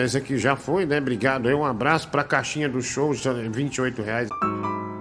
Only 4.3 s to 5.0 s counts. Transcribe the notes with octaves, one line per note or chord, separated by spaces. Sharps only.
D6
G#2 F#3 C#6 E6
B5 D6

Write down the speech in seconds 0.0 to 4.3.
Esse aqui já foi, né? Obrigado. Aí um abraço pra caixinha do show. só 28 reais.